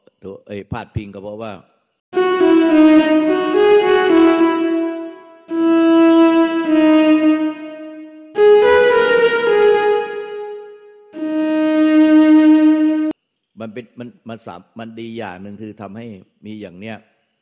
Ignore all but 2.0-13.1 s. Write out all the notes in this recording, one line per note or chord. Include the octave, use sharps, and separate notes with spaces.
F#4
E4
D#4
F#4
G#4
F#4
E4
E4
D#4
G#4
B4
A#4
A#4
G#4
D#4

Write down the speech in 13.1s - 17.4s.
มันเป็นมันมันสามมันดีอย่างหนึ่งคือทำให้มีอย่างเนี้ย